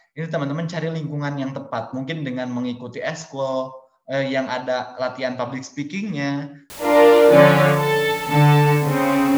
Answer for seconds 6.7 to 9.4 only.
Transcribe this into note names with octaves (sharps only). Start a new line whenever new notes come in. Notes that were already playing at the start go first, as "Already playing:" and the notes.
D4 F4 A#4 D5
D3 F3 C#4 D5
A4
D3 A4
C#3 C4